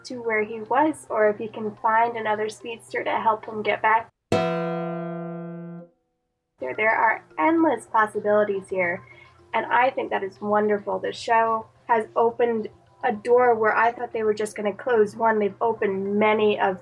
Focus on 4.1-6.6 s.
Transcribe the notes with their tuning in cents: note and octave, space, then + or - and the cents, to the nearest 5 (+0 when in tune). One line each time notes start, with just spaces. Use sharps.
F3 -30 B3 +0 E5 -10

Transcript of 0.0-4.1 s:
to where he was, or if he can find another speedster to help him get back